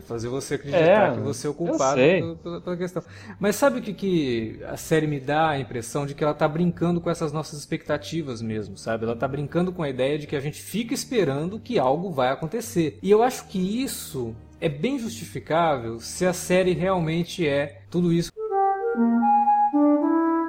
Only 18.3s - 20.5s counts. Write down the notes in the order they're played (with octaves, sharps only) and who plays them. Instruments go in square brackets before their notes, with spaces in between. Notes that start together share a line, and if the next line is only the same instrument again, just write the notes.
[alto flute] A4
G4
A#4
A#3
G#5
G#5
D4
E4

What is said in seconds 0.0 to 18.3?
Fazer você acreditar é, que você é o culpado pela, pela, questão. Mas sabe o que, que a série me dá a impressão de que ela tá brincando com essas nossas expectativas mesmo, sabe? Ela tá brincando com a ideia de que a gente fica esperando que algo vai acontecer. E eu acho que isso é bem justificável se a série realmente é tudo isso